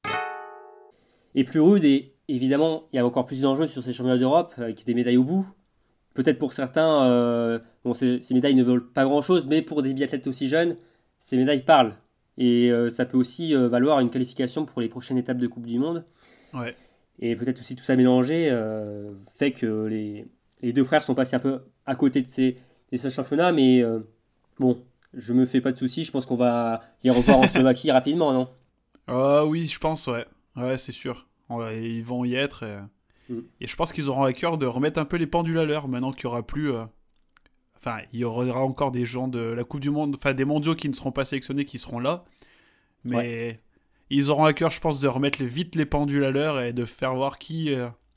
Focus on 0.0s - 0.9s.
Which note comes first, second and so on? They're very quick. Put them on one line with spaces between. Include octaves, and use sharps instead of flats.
G#4 A4 D#5 F#4